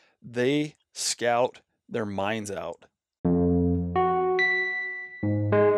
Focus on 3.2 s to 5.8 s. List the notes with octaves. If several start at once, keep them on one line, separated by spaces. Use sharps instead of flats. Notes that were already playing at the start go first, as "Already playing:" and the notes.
F2
F#4
B6
G#2
G#3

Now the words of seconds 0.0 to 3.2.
They scout their minds out.